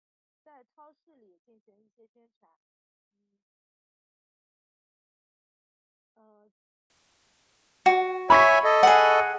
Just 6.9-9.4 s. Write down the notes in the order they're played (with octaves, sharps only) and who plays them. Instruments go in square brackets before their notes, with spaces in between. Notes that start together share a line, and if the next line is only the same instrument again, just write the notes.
[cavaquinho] F#4
[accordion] C#5 E5 G#5 [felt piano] B5 C#6 B6
[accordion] A4 D#5
[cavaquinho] G#4 F#5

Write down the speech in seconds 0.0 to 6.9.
在超市里进行一些宣传。呃，